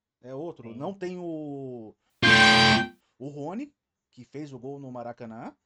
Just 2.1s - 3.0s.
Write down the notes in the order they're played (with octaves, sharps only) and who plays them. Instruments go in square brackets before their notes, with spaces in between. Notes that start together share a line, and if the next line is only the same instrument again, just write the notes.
[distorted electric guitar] A3 F4 [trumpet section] G5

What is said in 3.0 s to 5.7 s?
o Rony, que fez o gol no Maracanã.